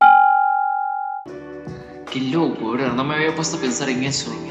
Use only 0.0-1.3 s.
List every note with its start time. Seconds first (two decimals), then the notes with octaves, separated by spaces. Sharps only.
0.01 G5 G#5 F6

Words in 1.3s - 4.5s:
Qué loco, bro. No me había puesto a pensar en eso.